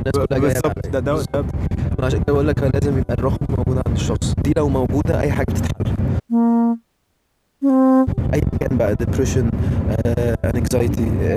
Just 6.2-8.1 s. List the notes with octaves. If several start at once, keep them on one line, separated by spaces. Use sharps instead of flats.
A#3
C#4
C4